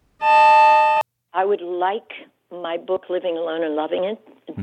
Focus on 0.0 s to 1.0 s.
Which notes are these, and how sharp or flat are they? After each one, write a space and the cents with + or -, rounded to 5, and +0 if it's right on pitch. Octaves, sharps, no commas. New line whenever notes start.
D#5 -20 A5 +0